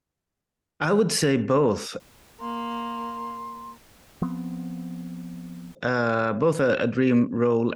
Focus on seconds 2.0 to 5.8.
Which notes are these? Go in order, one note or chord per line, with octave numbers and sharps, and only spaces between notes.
A#3 C6
F3 B3 C4